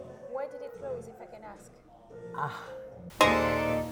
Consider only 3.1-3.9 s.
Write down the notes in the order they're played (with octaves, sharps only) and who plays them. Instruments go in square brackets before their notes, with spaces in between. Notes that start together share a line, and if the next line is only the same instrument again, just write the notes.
[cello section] D#2 A#2 A4 [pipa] G#3 [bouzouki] D4 C5 [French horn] D#4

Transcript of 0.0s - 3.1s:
Why did it close, if I can ask? Ah,